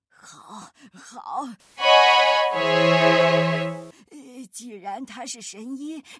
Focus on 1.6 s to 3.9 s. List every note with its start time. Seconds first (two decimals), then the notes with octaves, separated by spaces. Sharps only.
1.80 C#5 D#5 F#5 G#5 B5 C#6
2.53 E3 G#4 C5 C#5 E5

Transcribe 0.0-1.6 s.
好，好，